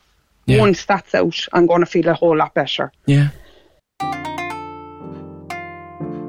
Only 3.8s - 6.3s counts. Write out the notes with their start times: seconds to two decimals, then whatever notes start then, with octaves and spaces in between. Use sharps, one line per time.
4.00 F2 D3 F3 G4
4.12 F4
4.25 D#4
4.38 F4
4.50 A4
5.00 F2 D#3 G3
5.50 F4
6.00 D3 F3 A3